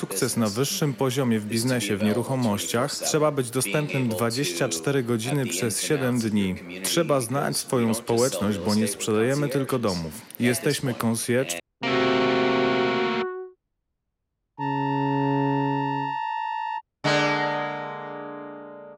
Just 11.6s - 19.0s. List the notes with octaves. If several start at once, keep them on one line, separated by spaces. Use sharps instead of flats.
C3 A3 A#3 F#4
C#3 A5 A#5
D3 G#3 A#3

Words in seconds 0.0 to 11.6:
sukces na wyższym poziomie w biznesie w nieruchomościach, trzeba być dostępnym 24 godziny przez 7 dni. Trzeba znać swoją społeczność, bo nie sprzedajemy tylko domów. Jesteśmy concierge